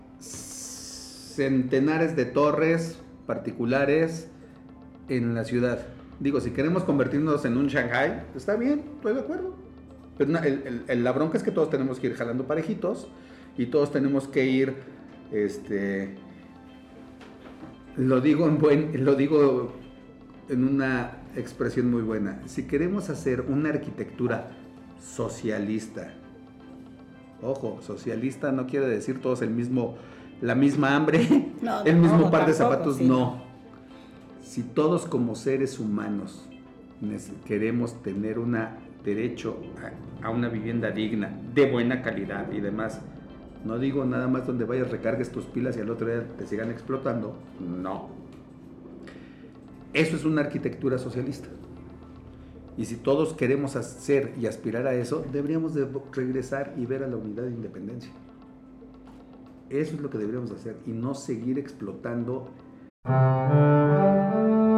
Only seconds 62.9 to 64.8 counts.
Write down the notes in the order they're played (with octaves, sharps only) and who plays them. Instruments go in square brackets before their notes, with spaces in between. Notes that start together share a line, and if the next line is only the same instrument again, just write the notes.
[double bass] C3
D3
G3
A3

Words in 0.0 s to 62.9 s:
centenares de torres particulares en la ciudad. Digo, si queremos convertirnos en un Shanghai, está bien, estoy de acuerdo. Pero el- el- la bronca es que todos tenemos que ir jalando parejitos y todos tenemos que ir, este, lo digo en buen, lo digo en una expresión muy buena. Si queremos hacer una arquitectura socialista, ojo, socialista no quiere decir todos el mismo, la misma hambre, No, el mismo no, par de tampoco, zapatos, sí, no. Si todos como seres humanos queremos tener una derecho a, a una vivienda digna, de buena calidad y demás, no digo nada más donde vayas, recargues tus pilas y al otro día te sigan explotando, no. Eso es una arquitectura socialista. Y si todos queremos hacer y aspirar a eso, deberíamos de regresar y ver a la unidad de independencia. Eso es lo que deberíamos hacer y no seguir explotando